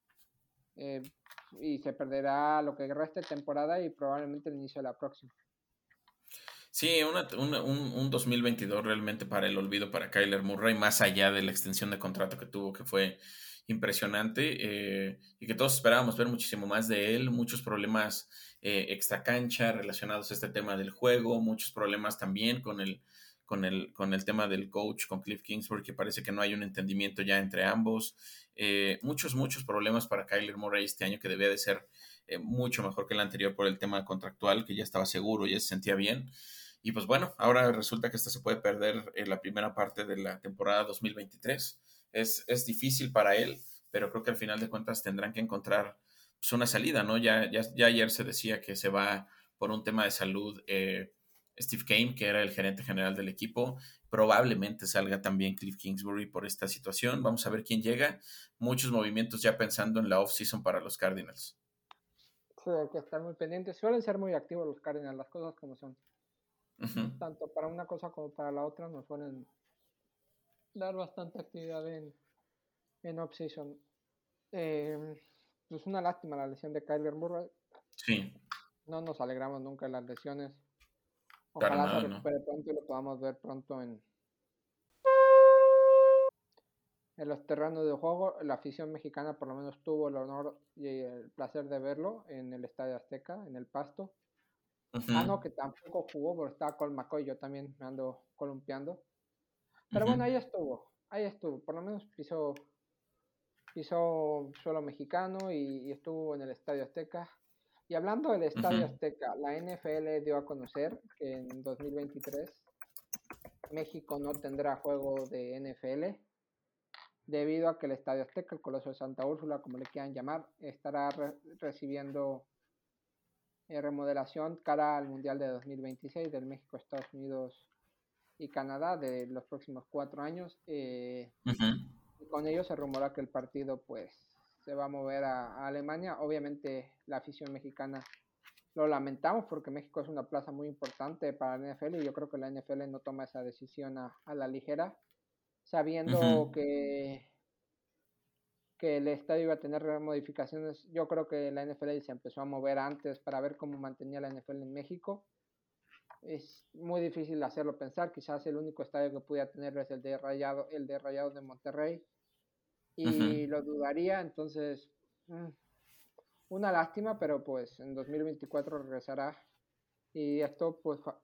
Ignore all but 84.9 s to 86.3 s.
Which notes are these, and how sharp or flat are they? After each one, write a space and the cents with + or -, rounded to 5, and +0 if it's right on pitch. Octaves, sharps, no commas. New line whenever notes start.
C5 +30
C5 +30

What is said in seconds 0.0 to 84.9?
eh, y se perderá lo que resta de temporada y probablemente el inicio de la próxima. Sí, un, un, 2022 realmente para el olvido para Kyler Murray, más allá de la extensión de contrato que tuvo, que fue impresionante eh, y que todos esperábamos ver muchísimo más de él, muchos problemas eh, extra cancha relacionados a este tema del juego, muchos problemas también con el, con el, con el tema del coach, con Cliff Kingsbury, que parece que no hay un entendimiento ya entre ambos, eh, muchos, muchos problemas para Kyler Murray este año que debía de ser mucho mejor que el anterior por el tema contractual, que ya estaba seguro, ya se sentía bien. Y pues bueno, ahora resulta que esto se puede perder en la primera parte de la temporada 2023. Es, es difícil para él, pero creo que al final de cuentas tendrán que encontrar pues, una salida, ¿no? Ya, ya, ya, ayer se decía que se va por un tema de salud eh, Steve Kane, que era el gerente general del equipo. Probablemente salga también Cliff Kingsbury por esta situación. Vamos a ver quién llega. Muchos movimientos ya pensando en la off-season para los Cardinals. Sí, hay que estar muy pendientes. Suelen ser muy activos los Cardinals, las cosas como son tanto para una cosa como para la otra, nos suelen dar bastante actividad en, en off-season. Eh, pues una lástima la lesión de Kyler Murray. Sí. No nos alegramos nunca de las lesiones. Ojalá se recupere pronto y lo podamos ver pronto en,